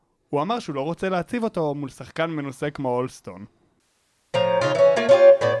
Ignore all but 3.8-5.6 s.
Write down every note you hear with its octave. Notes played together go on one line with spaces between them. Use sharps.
A2 F3 A#5
C#3 D#4 F4
E3 C#4
A3 A#3 F4
C#4 F4 G4
A2 B3 D5